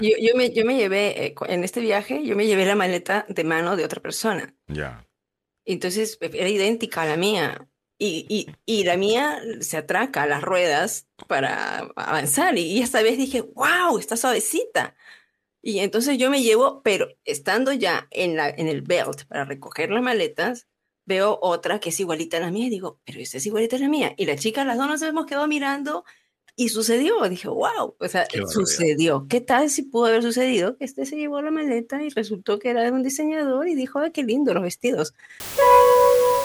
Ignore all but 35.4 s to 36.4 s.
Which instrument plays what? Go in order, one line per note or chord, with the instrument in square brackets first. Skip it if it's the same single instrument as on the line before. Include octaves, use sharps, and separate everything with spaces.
[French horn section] B4 [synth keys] C#5 B5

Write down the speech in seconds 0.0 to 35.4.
Yo, yo, me, yo me llevé, eh, en este viaje, yo me llevé la maleta de mano de otra persona. Ya. Entonces era idéntica a la mía. Y, y, y, la mía se atraca a las ruedas para avanzar. Y esta vez dije, wow, está suavecita. Y entonces yo me llevo, pero estando ya en, la, en el belt para recoger las maletas, veo otra que es igualita a la mía y digo, pero esta es igualita a la mía. Y la chica, las dos nos hemos quedado mirando y sucedió. Dije, wow, o sea, sucedió. ¿Qué tal si pudo haber sucedido? Que este se llevó la maleta y resultó que era de un diseñador y dijo, ay, qué lindo los vestidos.